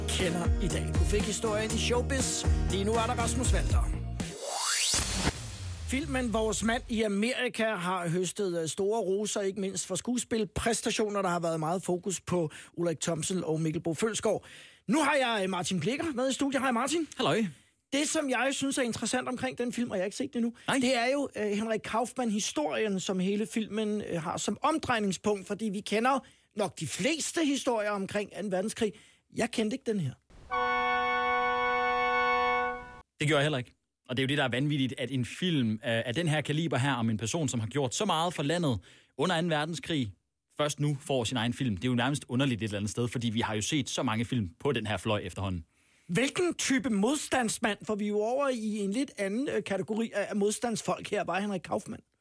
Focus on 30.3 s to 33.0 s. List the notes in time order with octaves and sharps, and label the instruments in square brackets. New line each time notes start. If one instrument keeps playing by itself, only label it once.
[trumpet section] B3 B4 F#5 A5 C#6